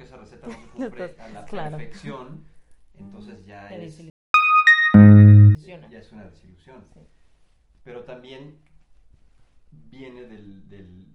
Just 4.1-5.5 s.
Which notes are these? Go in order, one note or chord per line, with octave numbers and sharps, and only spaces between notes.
D#6
A#6
G#2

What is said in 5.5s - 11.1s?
ya es una desilusión. Sí. Pero también viene del, del-